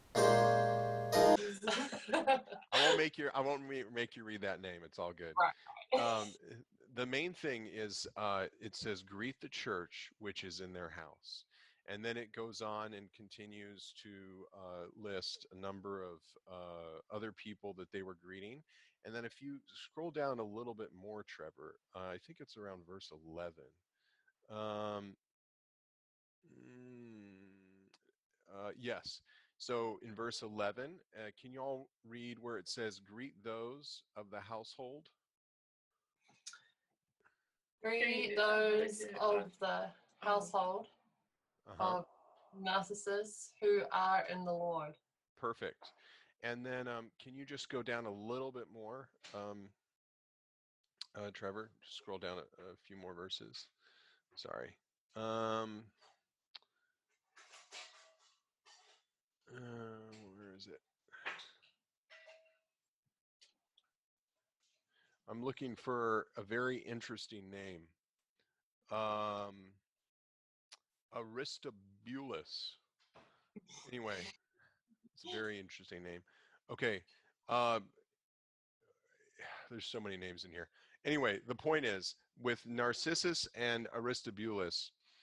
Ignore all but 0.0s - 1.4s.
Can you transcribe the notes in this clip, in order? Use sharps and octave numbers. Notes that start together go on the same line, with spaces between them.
A#2 G#3 C#4 G4 C5
F3 G#3 D#4 A#4 D#5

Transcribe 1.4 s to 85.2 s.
great i won't make your i won't re- make you read that name it's all good um the main thing is uh it says greet the church which is in their house and then it goes on and continues to uh, list a number of uh, other people that they were greeting. And then if you scroll down a little bit more, Trevor, uh, I think it's around verse 11. Um, mm, uh, yes. So in verse 11, uh, can you all read where it says, greet those of the household? Greet those of the household Uh-huh. of Narcissus who are in the Lord. Perfect. And then um, can you just go down a little bit more, um, uh, Trevor? Just scroll down a, a few more verses. Sorry. Um, uh, where is it? I'm looking for a very interesting name. Um, Aristobulus. Anyway, it's a very interesting name. Okay. Um, there's so many names in here. Anyway, the point is with Narcissus and Aristobulus,